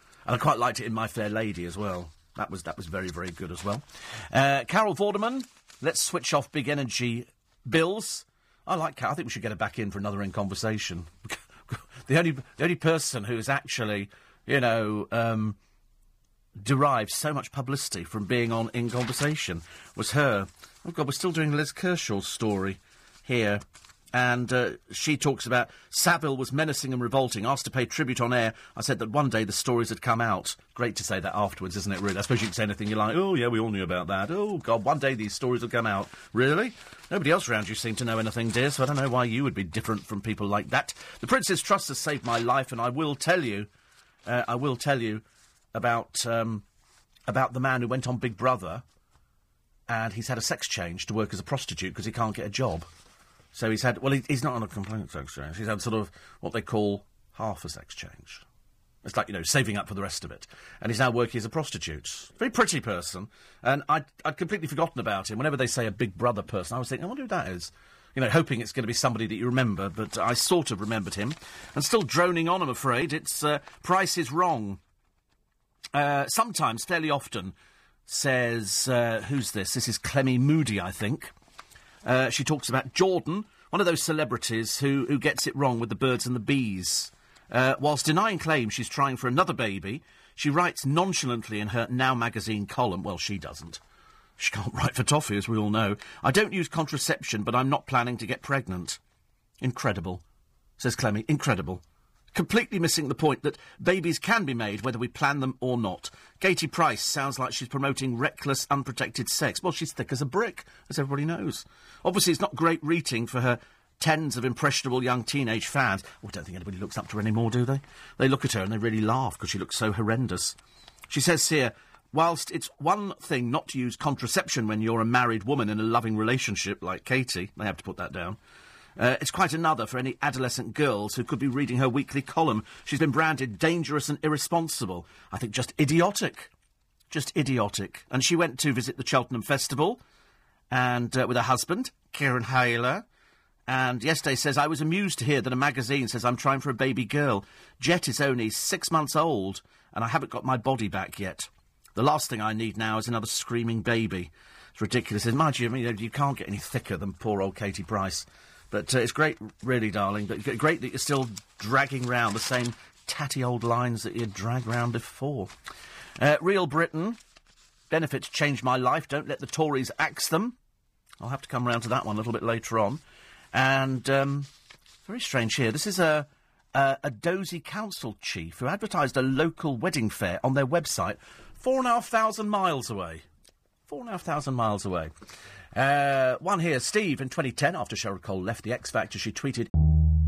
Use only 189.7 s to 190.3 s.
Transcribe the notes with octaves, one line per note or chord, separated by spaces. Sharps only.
D#2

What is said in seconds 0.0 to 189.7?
And I quite liked it in My Fair Lady as well. That was, that was very, very good as well. Uh, Carol Vorderman, let's switch off big energy bills. I like Carol. I think we should get her back in for another in conversation. the only, the only person who is actually, you know, um, derived so much publicity from being on in conversation was her. Oh God, we're still doing Liz Kershaw's story here. And uh, she talks about Savile was menacing and revolting, asked to pay tribute on air. I said that one day the stories had come out. Great to say that afterwards, isn't it, really? I suppose you can say anything you like. Oh, yeah, we all knew about that. Oh, God, one day these stories will come out. Really? Nobody else around you seemed to know anything, dear, so I don't know why you would be different from people like that. The Prince's Trust has saved my life, and I will tell you, uh, I will tell you about, um, about the man who went on Big Brother and he's had a sex change to work as a prostitute because he can't get a job. So he's had, well, he, he's not on a complete sex change. He's had sort of what they call half a sex change. It's like, you know, saving up for the rest of it. And he's now working as a prostitute. Very pretty person. And I'd, I'd completely forgotten about him. Whenever they say a big brother person, I was thinking, I wonder who that is. you know, hoping it's going to be somebody that you remember, but I sort of remembered him. And still droning on, I'm afraid. It's uh, Price is Wrong. Uh, sometimes, fairly often, says, uh, who's this? This is Clemmie Moody, I think. Uh, she talks about Jordan, one of those celebrities who, who gets it wrong with the birds and the bees. Uh, whilst denying claims she's trying for another baby, she writes nonchalantly in her Now magazine column, well, she doesn't. She can't write for toffee, as we all know. I don't use contraception, but I'm not planning to get pregnant. Incredible, says Clemmie. Incredible. Completely missing the point that babies can be made whether we plan them or not. Katie Price sounds like she's promoting reckless, unprotected sex. Well, she's thick as a brick, as everybody knows. Obviously, it's not great reading for her tens of impressionable young teenage fans. Oh, I don't think anybody looks up to her anymore, do they? They look at her and they really laugh because she looks so horrendous. She says here, whilst it's one thing not to use contraception when you're a married woman in a loving relationship like Katie, they have to put that down. Uh, it's quite another for any adolescent girls who could be reading her weekly column. She's been branded dangerous and irresponsible. I think just idiotic. Just idiotic. And she went to visit the Cheltenham Festival and uh, with her husband, Kieran Hayler, and yesterday says, I was amused to hear that a magazine says I'm trying for a baby girl. Jet is only six months old, and I haven't got my body back yet. The last thing I need now is another screaming baby. It's ridiculous. Mind you, I mean, you can't get any thicker than poor old Katie Price. But uh, it's great, really, darling. But great that you're still dragging round the same tatty old lines that you dragged round before. Uh, Real Britain. Benefits changed my life. Don't let the Tories axe them. I'll have to come round to that one a little bit later on. And um, very strange here. This is a, a, a dozy council chief who advertised a local wedding fair on their website four and a half thousand miles away. Four and a half thousand miles away. Uh, one here, Steve, in 2010, after Cheryl Cole left the X Factor, she tweeted,